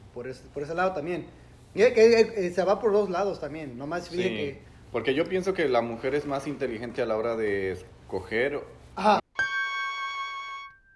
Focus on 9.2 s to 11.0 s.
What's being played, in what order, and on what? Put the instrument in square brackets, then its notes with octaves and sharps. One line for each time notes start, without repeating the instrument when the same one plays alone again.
[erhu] C#6 [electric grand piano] G6